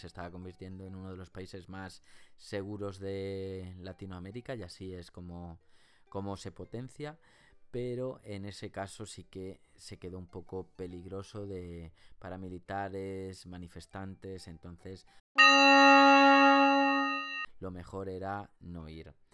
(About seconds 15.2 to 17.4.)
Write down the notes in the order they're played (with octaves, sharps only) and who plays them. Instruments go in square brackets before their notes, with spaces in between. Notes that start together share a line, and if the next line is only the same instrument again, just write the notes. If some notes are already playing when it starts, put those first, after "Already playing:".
[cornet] C#4 [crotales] D#6 A#6 F7